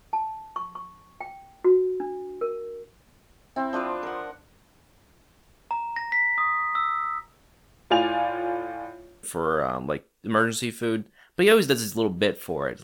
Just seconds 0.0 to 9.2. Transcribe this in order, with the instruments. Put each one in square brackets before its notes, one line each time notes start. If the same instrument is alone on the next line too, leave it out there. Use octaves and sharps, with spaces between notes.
[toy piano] A5
C#6
C#6
G5
F#4
D4
A#4
[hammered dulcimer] C4 E4
F3 D4 B4 C5
A#4 F#5
[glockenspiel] A#5
A#6
B6
D#6
E6
[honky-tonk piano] A2 F4 D5 G#5 F7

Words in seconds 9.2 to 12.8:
for um, like emergency food, but he always does his little bit for it.